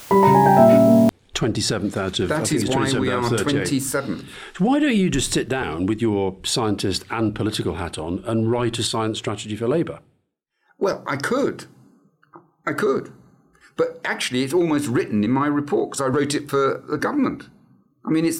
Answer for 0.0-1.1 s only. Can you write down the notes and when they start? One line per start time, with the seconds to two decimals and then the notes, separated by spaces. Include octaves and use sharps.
0.11 G3 B5
0.23 C#3 A#5
0.35 G#5
0.42 G3 G5
0.57 A#2 E5
0.72 C#4
0.87 A#3